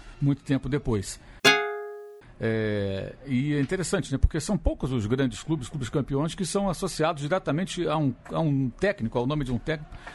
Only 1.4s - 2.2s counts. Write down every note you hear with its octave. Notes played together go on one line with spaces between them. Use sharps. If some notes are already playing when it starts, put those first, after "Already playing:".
G#4 F5 F#5 G#5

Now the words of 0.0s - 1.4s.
muito tempo depois.